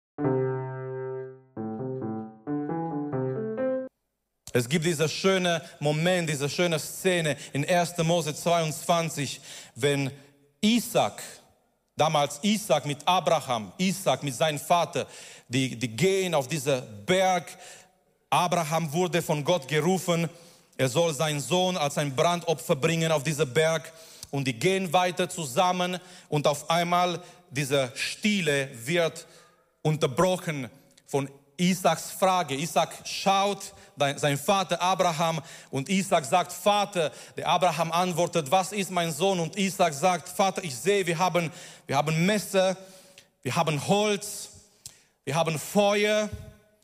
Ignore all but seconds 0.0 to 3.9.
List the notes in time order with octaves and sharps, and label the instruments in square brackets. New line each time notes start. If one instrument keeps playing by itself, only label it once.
[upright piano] D3
C3
A2
C3
A2
D3
E3
D3
C3
A3
C4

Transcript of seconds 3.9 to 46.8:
Es gibt dieser schöne Moment, diese schöne Szene in 1. Mose 22, wenn Isaac Damals Isaac mit Abraham, Isaac mit seinem Vater, die, die gehen auf diesen Berg. Abraham wurde von Gott gerufen, er soll seinen Sohn als ein Brandopfer bringen auf diesen Berg. Und die gehen weiter zusammen und auf einmal diese Stille wird unterbrochen von Isaaks Frage. Isaac schaut sein Vater Abraham und Isaac sagt, Vater, der Abraham antwortet, was ist mein Sohn? Und Isaac sagt, Vater, ich sehe, wir haben, wir haben Messer, wir haben Holz, wir haben Feuer.